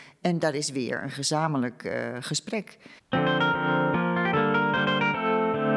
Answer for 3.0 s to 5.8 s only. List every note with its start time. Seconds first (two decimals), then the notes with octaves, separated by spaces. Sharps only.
3.13 D3 F3 C4
3.27 C5
3.40 A#4
3.53 D3 F3 C4
3.94 F3 A#3
4.16 F4
4.25 G4
4.33 D3 G3 A#3 A4
4.54 A#4
4.74 D3 G3 A#3 C5
4.87 C5
5.01 A#4
5.13 F3 A3 C4 A4
5.54 D3 A3 C4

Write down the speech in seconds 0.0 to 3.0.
en daar is weer een gezamenlijk uh, gesprek